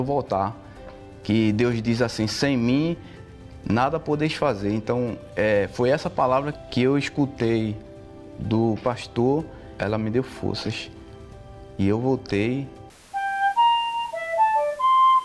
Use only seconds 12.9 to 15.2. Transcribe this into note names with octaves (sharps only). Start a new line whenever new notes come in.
G5
A#5
E5
A5
D5
C6